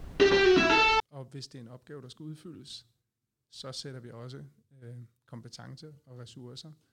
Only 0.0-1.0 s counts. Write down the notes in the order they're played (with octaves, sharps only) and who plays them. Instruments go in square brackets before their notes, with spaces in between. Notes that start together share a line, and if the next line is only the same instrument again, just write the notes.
[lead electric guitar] G4
G4
F#4
E4
A4